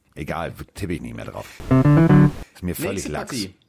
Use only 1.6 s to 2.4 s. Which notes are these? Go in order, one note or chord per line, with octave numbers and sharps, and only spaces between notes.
C3
D3
E3
D3 F#3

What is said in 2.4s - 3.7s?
Ist mir völlig lax.